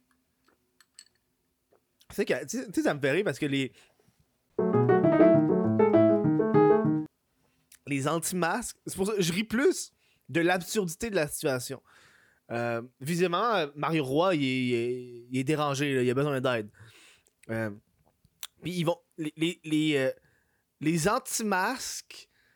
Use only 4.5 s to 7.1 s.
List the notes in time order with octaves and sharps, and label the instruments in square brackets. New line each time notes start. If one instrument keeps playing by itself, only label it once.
[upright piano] F#3 A3
B2 G#4
F#3 A3 F#4
D#3 E4
D#4
F#3 A3 E4
D#3
F#3 A3
A2
G#3 A4
A2 E4
G#3
D#3
A3
D#3 G#4
A3
D#3